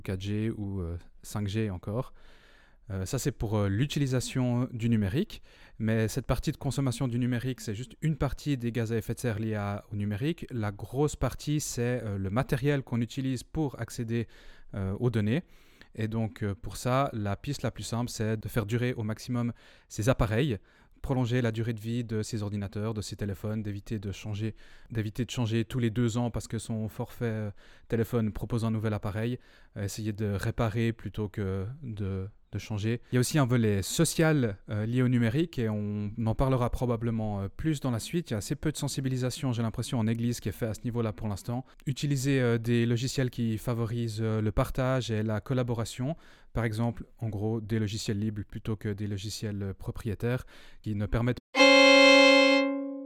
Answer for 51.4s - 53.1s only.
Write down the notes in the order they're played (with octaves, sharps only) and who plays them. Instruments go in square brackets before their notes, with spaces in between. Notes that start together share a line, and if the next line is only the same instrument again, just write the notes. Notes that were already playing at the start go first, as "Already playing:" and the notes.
[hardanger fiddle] C#4 C5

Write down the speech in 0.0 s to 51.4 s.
4G ou 5G encore. Euh, ça, c'est pour euh, l'utilisation du numérique. Mais cette partie de consommation du numérique, c'est juste une partie des gaz à effet de serre liés au numérique. La grosse partie, c'est euh, le matériel qu'on utilise pour accéder aux données. Et donc, pour ça, la piste la plus simple, c'est de faire durer au maximum ces appareils prolonger la durée de vie de ces ordinateurs, de ces téléphones, d'éviter de changer, d'éviter de changer tous les deux ans parce que son forfait téléphone propose un nouvel appareil, essayer de réparer plutôt que de Il y a aussi un volet social euh, lié au numérique et on en parlera probablement euh, plus dans la suite. Il y a assez peu de sensibilisation, j'ai l'impression, en Église qui est fait à ce niveau-là pour l'instant. Utiliser euh, des logiciels qui favorisent le partage et la collaboration. Par exemple, en gros, des logiciels libres plutôt que des logiciels propriétaires qui ne permettent